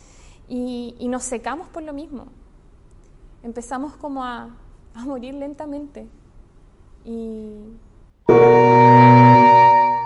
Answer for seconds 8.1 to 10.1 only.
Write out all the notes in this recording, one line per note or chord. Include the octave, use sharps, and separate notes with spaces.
B2 F#4 A#4 D5 A#5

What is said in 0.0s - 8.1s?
y, nos secamos por lo mismo? Empezamos como a, morir lentamente y,